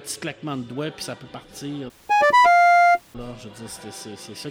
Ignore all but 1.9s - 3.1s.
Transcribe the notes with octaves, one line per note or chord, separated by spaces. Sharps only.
G#5
D5
B5
F5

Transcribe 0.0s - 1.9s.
petit claquement de doigts, puis ça peut partir.